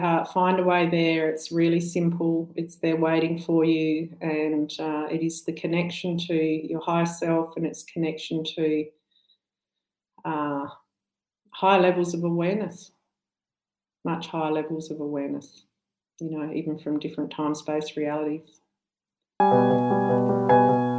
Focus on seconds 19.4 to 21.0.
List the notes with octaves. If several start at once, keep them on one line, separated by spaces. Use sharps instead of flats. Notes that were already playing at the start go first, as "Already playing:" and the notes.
Already playing: G3 G#5
B2
B2
G3
B2
G3
B2 G#5
B2